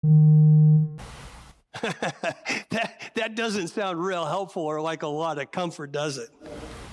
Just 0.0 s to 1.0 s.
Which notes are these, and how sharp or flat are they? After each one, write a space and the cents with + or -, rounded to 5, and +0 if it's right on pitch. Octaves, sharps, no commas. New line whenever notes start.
D#3 -25